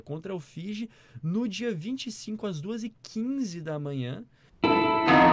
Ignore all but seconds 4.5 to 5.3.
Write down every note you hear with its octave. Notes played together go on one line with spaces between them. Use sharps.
E4 A4
F2 B3 D#4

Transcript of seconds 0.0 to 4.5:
Contra o Fiji no dia 25, às 2h15 da manhã,